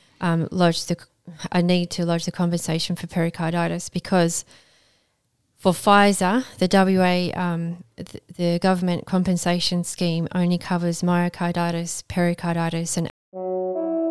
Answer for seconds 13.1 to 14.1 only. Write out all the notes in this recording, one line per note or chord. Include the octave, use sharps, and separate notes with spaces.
F#3
E4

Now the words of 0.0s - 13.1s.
um, lodged the. I need to lodge the compensation for pericarditis because for Pfizer, the WA, um, th- the government compensation scheme only covers myocarditis, pericarditis, and